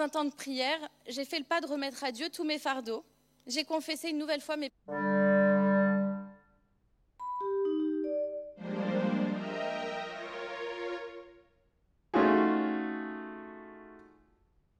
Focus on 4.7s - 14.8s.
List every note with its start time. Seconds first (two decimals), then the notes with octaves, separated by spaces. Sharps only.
4.89 D3 G3
7.20 B5
7.41 G4
7.65 D#4
7.80 G4
8.04 D5
8.55 F3 G3 G#3 A#3 D4 C5
9.30 A#4 D#5 E5 G5 A#5
10.04 F4 A#4 C#5
12.14 A3 C#4 D#4 F4 F#4 G#4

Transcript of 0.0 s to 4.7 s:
un temps de prière, j'ai fait le pas de remettre à Dieu tous mes fardeaux. J'ai confessé une nouvelle fois mes